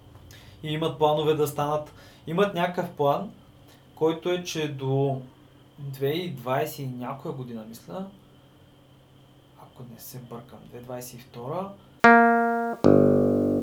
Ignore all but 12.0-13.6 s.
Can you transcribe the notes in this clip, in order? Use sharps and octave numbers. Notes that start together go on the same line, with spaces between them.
A#3
G1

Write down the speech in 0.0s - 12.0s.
И имат планове да станат. Имат някакъв план, който е, че до 2020 и някоя година, мисля, ако не се бъркам, 2022,